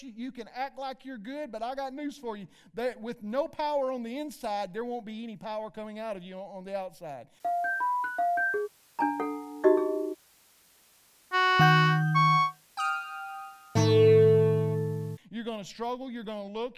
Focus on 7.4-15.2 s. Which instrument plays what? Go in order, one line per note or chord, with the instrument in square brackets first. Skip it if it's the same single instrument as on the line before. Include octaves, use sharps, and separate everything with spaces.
[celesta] F5
G6
B5
F#6
F5
G6
G#4
[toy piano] D4 G#5 A#5
A4 F#5
D#4 E4 F#4 G4 D#5
G#4
[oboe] F#4
[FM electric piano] D#3 F#5 G6
[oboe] C#6
[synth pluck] G5 D#6 F6
[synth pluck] A2 D#3 [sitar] A3